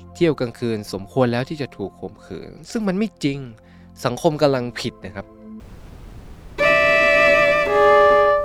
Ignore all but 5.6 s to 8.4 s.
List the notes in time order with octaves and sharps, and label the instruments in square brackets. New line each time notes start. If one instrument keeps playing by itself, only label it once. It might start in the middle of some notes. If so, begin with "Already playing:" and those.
[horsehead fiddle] D5 E5
[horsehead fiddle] G#4 [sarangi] D5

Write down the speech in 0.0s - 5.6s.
เที่ยวกลางคืน สมควรแล้วที่จะถูกข่มขืน ซึ่งมันไม่จริงสังคมกำลังผิดนะครับ